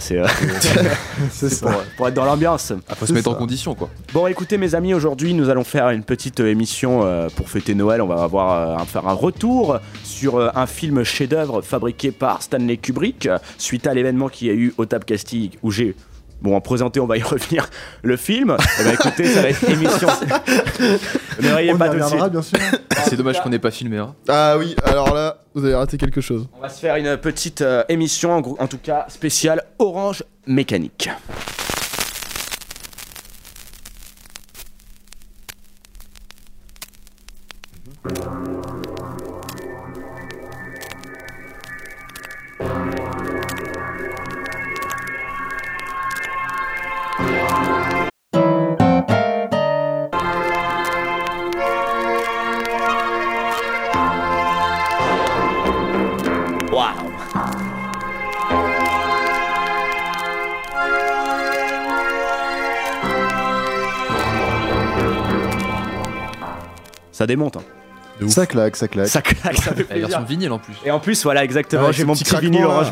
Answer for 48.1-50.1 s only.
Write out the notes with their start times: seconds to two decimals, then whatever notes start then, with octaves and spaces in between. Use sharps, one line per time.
48.33 D#3 E3 F#3 E4 B4
48.80 E2 F3 C4 F#5 G5
49.08 G#3 A3 B3 A#4 F5 G5
49.51 D3 D5 D#5 A#5